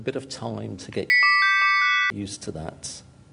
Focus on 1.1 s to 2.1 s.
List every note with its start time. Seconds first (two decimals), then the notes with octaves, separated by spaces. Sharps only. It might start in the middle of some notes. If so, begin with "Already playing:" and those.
Already playing: B6 C#7
1.23 D6
1.42 G6
1.62 D6
1.81 F#6